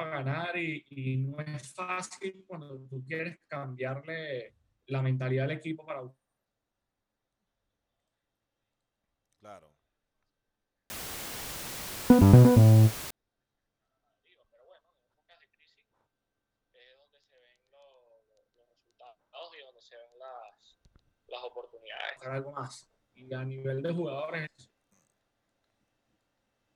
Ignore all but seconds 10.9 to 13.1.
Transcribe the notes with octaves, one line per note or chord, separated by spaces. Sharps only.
B3
G2
B2
B3
A2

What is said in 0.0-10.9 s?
a ganar y, y, no es fácil cuando tú quieres cambiarle la mentalidad del equipo para Claro.